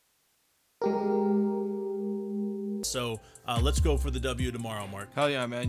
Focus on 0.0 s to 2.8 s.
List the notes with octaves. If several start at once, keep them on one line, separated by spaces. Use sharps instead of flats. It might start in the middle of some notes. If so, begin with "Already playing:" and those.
G#3 G4 A#4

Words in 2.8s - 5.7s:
So uh, let's go for the W tomorrow, Mark. Hell yeah, man.